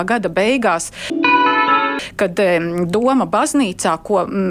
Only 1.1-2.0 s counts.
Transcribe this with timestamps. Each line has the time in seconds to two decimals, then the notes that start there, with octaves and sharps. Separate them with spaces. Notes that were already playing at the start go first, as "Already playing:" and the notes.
Already playing: C#4 D4 E4 F#4 G#4
1.24 B4
1.46 A4
1.68 C#4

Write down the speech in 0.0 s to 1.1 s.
gada beigās,